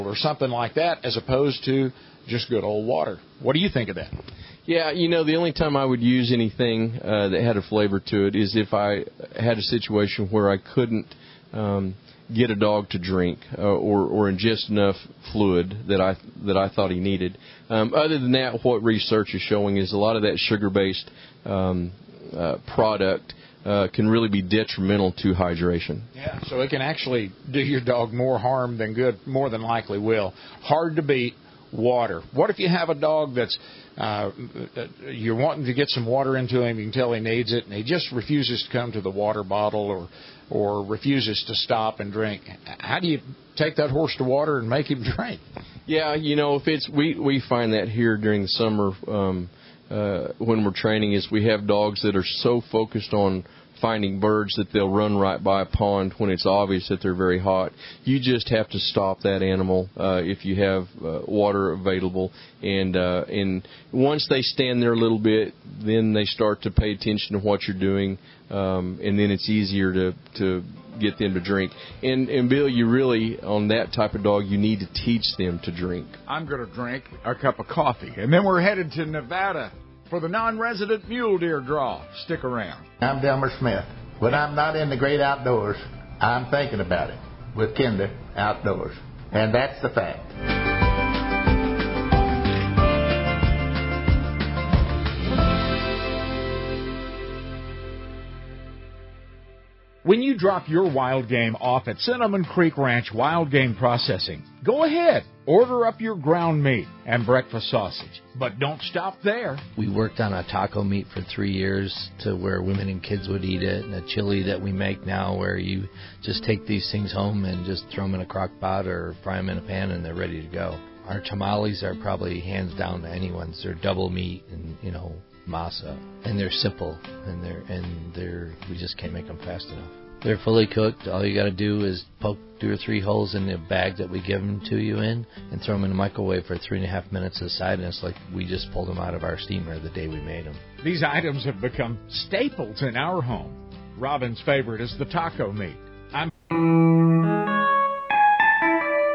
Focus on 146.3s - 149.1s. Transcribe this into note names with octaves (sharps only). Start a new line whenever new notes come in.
E3
G#3
C#5
G#5
A5
E4
D5